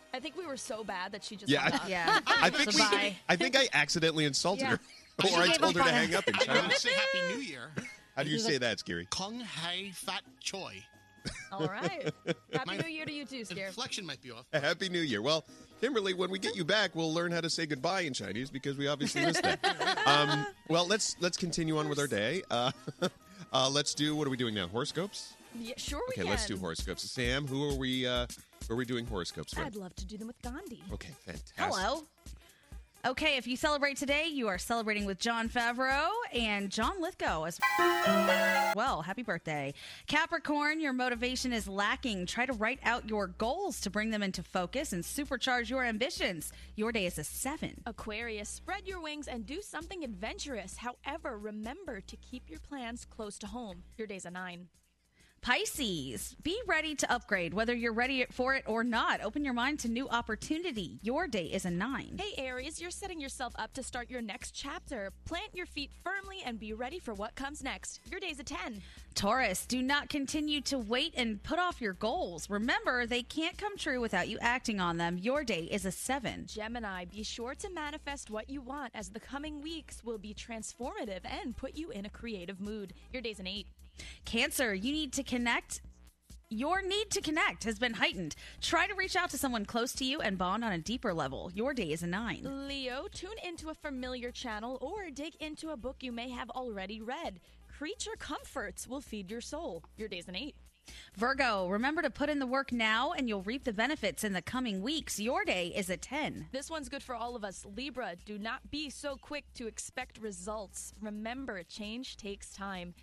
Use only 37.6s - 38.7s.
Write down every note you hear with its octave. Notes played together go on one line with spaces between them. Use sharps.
G#5 C6 G6 B6 D7
F4 E6 A#6 F#7
G3 D#5 E5 E6
C#5 E5 A5 F#6 G#6 B6
G#5 F6 C7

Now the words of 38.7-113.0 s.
well. Happy birthday. Capricorn, your motivation is lacking. Try to write out your goals to bring them into focus and supercharge your ambitions. Your day is a seven. Aquarius, spread your wings and do something adventurous. However, remember to keep your plans close to home. Your day's a nine. Pisces, be ready to upgrade, whether you're ready for it or not. Open your mind to new opportunity. Your day is a nine. Hey, Aries, you're setting yourself up to start your next chapter. Plant your feet firmly and be ready for what comes next. Your day's a 10. Taurus, do not continue to wait and put off your goals. Remember, they can't come true without you acting on them. Your day is a seven. Gemini, be sure to manifest what you want as the coming weeks will be transformative and put you in a creative mood. Your day's an 8. Cancer, you need to connect. Your need to connect has been heightened. Try to reach out to someone close to you and bond on a deeper level. Your day is a nine. Leo, tune into a familiar channel or dig into a book you may have already read. Creature comforts will feed your soul. Your day's an 8. Virgo, remember to put in the work now and you'll reap the benefits in the coming weeks. Your day is a 10. This one's good for all of us. Libra, do not be so quick to expect results. Remember, change takes time.